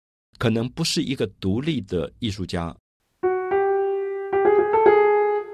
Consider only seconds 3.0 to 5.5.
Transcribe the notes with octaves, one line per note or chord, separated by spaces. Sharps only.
F#4
G4
G4
G#4
G#4
A4
G#4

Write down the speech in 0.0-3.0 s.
可能不是一个独立的艺术家